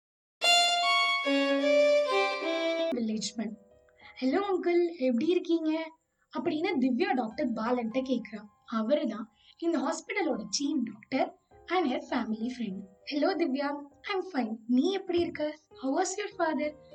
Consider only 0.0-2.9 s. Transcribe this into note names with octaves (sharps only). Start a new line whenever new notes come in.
F5
C#6
C#4 C#5
D5
G4 C5
E4